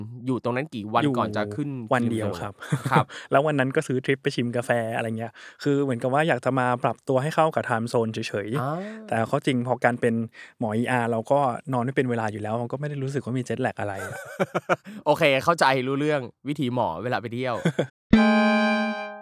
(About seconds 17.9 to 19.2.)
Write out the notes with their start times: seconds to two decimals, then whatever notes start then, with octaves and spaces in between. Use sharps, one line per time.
18.13 G#3 A3 G5